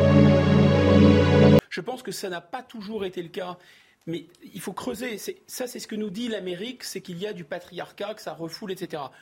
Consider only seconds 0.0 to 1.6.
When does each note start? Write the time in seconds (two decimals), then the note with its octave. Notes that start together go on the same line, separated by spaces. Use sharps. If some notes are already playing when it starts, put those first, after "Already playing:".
Already playing: F#2 D3 G#3 C#5
0.61 B4
1.09 C#5